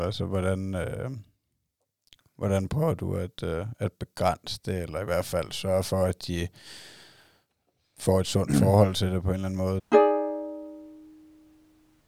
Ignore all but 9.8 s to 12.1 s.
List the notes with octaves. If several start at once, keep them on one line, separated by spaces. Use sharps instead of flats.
D#4 G#4 D5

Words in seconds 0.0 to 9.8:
Altså, hvordan, øh, hvordan prøver du at, øh, at begrænse det, eller i hvert fald sørge for, at de får et sundt forhold til det på en eller anden måde?